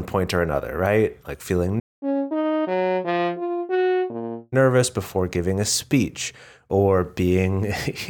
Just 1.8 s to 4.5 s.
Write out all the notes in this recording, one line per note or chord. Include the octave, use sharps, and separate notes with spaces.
C#4
D#4
F#3
F3
F4
F#4
A#2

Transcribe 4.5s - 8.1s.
nervous before giving a speech or being